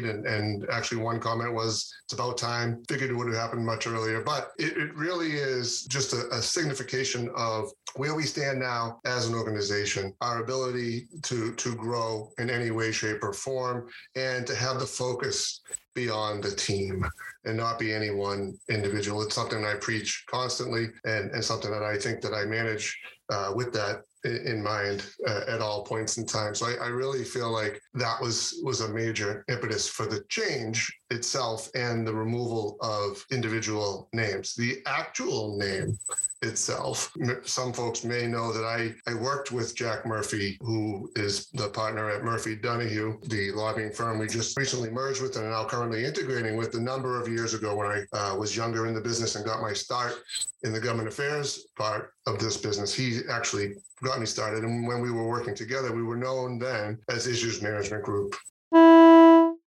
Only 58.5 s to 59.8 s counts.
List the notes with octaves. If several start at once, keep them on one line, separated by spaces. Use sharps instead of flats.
E4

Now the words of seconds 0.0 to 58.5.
And, and actually, one comment was, it's about time. Figured it would have happened much earlier, but it, it really is just a, a signification of where we stand now as an organization, our ability to to grow in any way, shape, or form, and to have the focus beyond the team and not be any one individual. It's something I preach constantly, and, and something that I think that I manage uh, with that in mind uh, at all points in time. So I, I, really feel like that was was a major impetus for the change itself and the removal of individual names. The actual name itself. Some folks may know that I, I worked with Jack Murphy, who is the partner at Murphy Donoghue, the lobbying firm we just recently merged with and are now currently integrating with a number of years ago when I uh, was younger in the business and got my start in the government affairs part of this business. He actually got me started. And when we were working together, we were known then as Issues Management Group